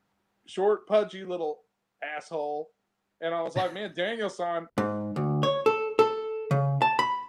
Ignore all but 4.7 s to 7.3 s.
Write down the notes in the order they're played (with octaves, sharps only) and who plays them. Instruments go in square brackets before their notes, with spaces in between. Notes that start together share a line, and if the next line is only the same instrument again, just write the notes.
[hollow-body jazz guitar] G#2
D2
C#5
A4
A4
C#3
A5
B5